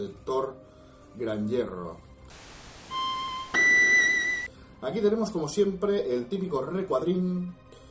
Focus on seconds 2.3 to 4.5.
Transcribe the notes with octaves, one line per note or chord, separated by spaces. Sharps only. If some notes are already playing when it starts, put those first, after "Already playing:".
C6
B6